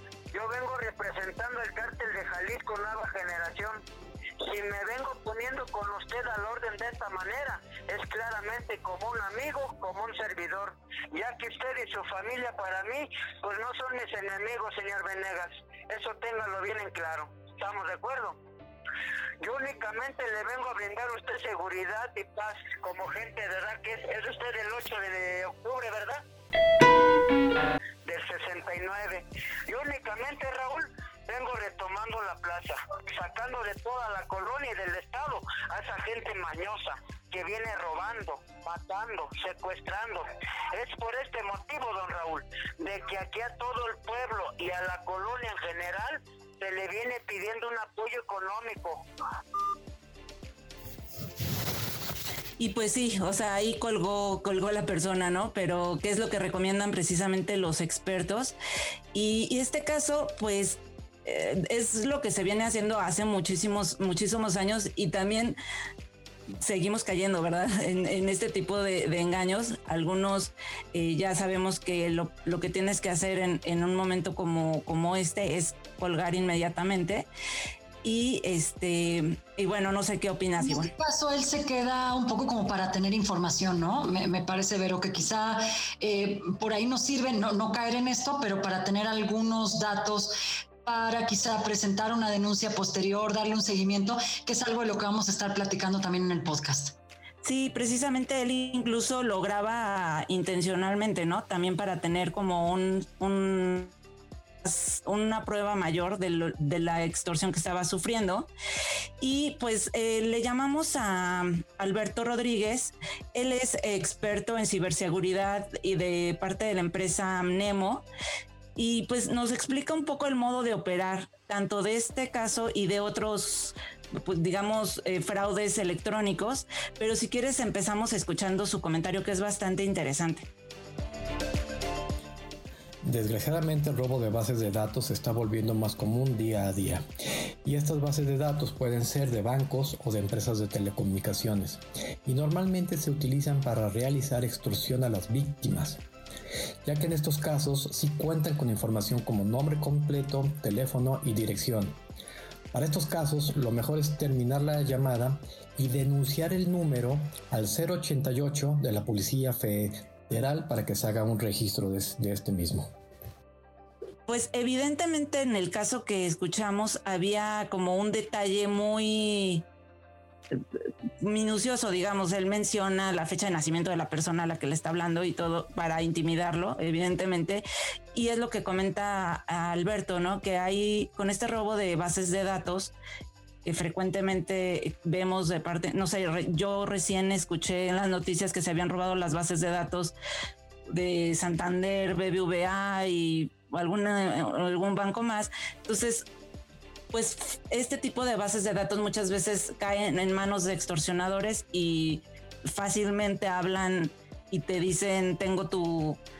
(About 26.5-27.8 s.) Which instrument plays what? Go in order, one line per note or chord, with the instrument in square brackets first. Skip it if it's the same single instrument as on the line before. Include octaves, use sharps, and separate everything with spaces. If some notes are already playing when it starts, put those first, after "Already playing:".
[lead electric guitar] E5
[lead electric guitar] D#4 [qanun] B4
[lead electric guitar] C#4
D3 A#4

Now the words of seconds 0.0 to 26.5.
Yo vengo representando el cártel de Jalisco Nueva Generación. Si me vengo poniendo con usted al orden de esta manera, es claramente como un amigo, como un servidor. Ya que usted y su familia para mí, pues no son mis enemigos, señor Venegas. Eso téngalo bien en claro. ¿Estamos de acuerdo? Yo únicamente le vengo a brindar a usted seguridad y paz como gente, ¿verdad? Que es, usted el 8 de octubre, ¿verdad?